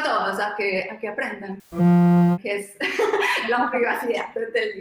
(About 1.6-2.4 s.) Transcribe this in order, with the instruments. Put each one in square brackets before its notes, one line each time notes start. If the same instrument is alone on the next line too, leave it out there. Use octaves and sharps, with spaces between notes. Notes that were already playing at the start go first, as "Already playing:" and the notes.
[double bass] F3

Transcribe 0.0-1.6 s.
a todos a que, a que aprendan